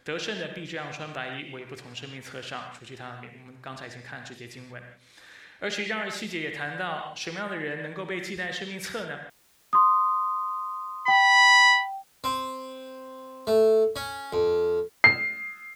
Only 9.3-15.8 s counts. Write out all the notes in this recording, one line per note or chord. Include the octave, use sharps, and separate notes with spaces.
C6 D#6
G5 B5
C4
A3
C#4
F2
C7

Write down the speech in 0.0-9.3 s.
得胜的必这样穿白衣，我也不从生命册上除去他的名。我们刚才已经看了这节经文，而十一章二七节也谈到什么样的人能够被记在生命册呢？